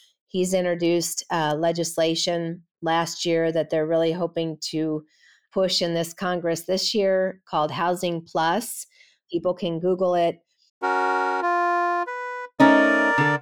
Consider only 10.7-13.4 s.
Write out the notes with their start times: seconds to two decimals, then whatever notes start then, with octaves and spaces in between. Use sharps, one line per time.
10.82 C#4 F#4 A#4
11.42 F4
12.07 B4
12.60 A3 C#4 D#4 A#4 D5
13.18 D3 A4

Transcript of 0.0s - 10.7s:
He's introduced uh, legislation last year that they're really hoping to push in this Congress this year called Housing Plus. People can Google it.